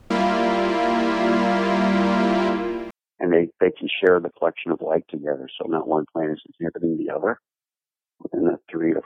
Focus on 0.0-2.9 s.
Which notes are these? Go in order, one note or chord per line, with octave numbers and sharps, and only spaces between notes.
G3 A#3 E4 F4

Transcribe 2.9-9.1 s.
and they, they can share the collection of light together. So not one plant is inhibiting the other within the three to